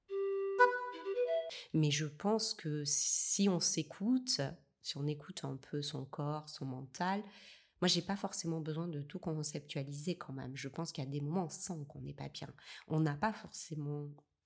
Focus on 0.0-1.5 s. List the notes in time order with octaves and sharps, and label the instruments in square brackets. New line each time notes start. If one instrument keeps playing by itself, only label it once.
[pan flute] G4
[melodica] B4
[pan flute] E4
G4
B4
E5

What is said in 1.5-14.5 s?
Mais je pense que si on s'écoute, si on écoute un peu son corps, son mental, moi, j'ai pas forcément besoin de tout conceptualiser quand même. Je pense qu'il y a des moments, on sent qu'on n'est pas bien. On n'a pas forcément